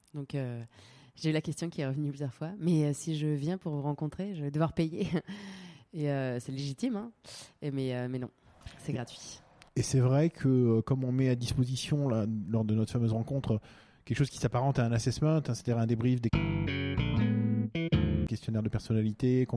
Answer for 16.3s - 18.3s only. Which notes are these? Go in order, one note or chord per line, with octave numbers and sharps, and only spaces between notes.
G1 E3
F#2 C#3
A#1 D3
A2 G#3 B3
E3
D#2 G#2 D3 F3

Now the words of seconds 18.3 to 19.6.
questionnaires de personnalité qu'on